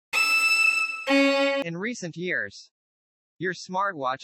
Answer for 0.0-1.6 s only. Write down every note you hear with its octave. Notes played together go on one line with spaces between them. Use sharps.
E6
C#4